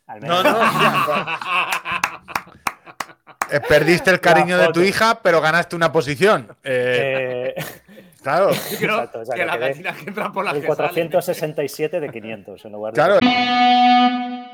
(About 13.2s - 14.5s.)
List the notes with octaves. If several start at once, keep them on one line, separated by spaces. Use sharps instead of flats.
B3 F#5